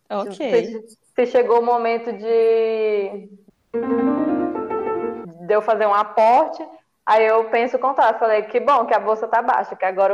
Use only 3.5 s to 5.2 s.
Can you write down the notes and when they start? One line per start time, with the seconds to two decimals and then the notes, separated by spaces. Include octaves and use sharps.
3.74 A#3
3.82 C4
3.90 A#3
3.98 C4
4.06 D4
4.17 D#4
4.28 F4
4.38 F4
4.55 A4
4.70 A4
4.79 G4
4.86 A4
4.94 F4
5.02 A#3